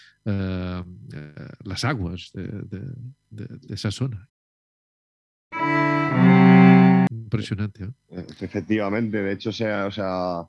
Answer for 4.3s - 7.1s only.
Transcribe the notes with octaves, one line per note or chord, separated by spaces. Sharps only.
D3 E4
C3 F#3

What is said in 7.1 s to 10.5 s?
Impresionante. ¿no? Efectivamente, de hecho, se ha